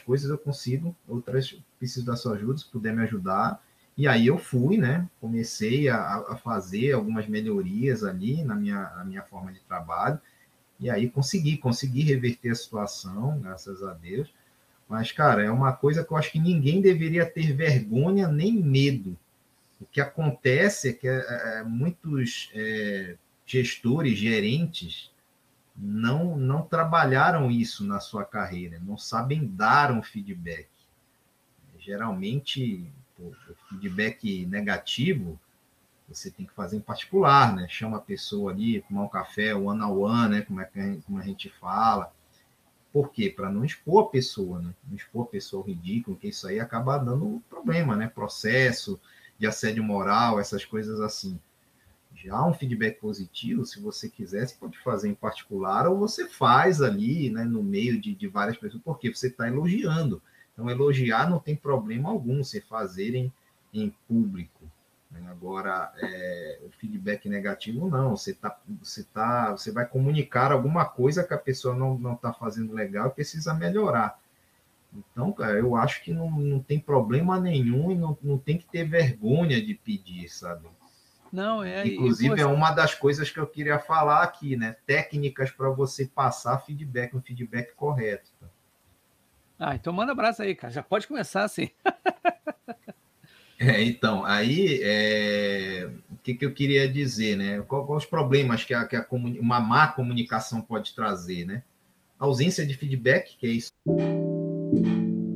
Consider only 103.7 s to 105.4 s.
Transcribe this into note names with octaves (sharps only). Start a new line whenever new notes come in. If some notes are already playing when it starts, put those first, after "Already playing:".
E3 G3 D4 F4
A2 F3 A3